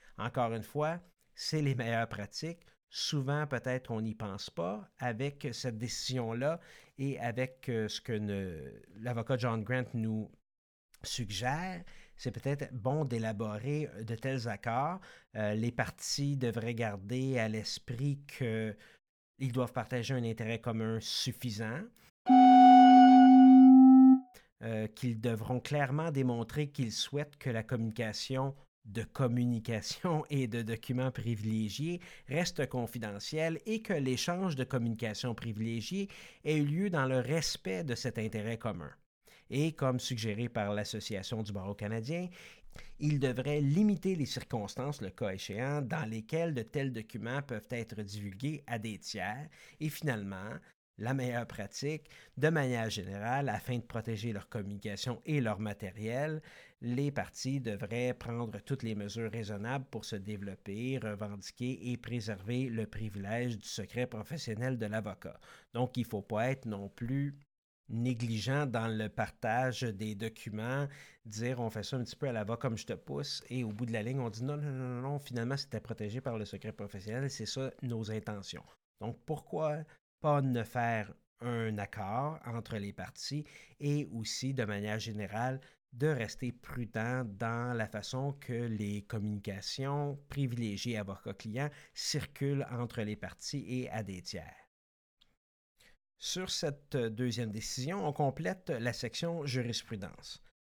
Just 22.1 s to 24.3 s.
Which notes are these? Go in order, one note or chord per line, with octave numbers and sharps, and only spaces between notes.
C4 F#5